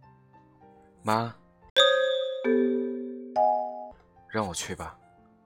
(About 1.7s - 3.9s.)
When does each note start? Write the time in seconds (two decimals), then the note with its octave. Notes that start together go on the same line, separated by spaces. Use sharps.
1.77 C5 C#5 D#6
2.44 B3 G4 A4
3.36 D#5 F#5 G#5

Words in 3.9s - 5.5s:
让我去吧。